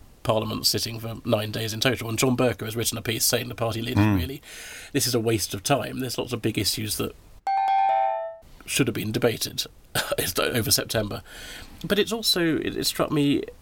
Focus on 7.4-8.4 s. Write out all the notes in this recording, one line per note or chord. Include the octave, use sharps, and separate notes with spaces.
G5
A5
G5
A5
E5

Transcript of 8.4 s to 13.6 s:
should have been debated over September. But it's also it, it struck me